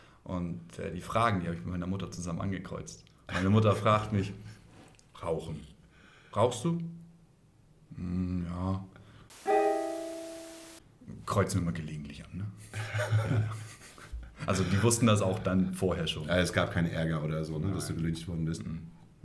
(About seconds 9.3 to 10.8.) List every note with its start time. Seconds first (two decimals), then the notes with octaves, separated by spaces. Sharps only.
9.46 E4 G4 G#4 D#5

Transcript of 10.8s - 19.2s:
Kreuzen wir mal gelegentlich an, ne? ja, ja. Also die wussten das auch dann vorher schon. Äh, es gab keinen Ärger oder so, ne, dass du gelyncht worden bist.